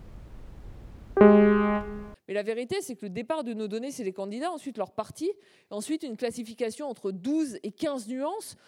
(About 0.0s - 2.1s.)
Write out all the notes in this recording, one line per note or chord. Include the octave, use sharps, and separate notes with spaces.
G#3 G4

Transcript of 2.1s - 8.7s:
Mais la vérité, c'est que le départ de nos données, c'est les candidats, ensuite leur parti, ensuite une classification entre 12 et 15 nuances.